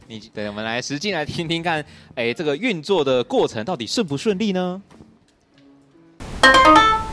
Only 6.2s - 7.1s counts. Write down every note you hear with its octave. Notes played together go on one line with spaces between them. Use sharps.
C4
C5
D#4
A4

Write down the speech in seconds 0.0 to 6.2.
你对，我们来实际来听听看，哎，这个运作的过程到底顺不顺利呢？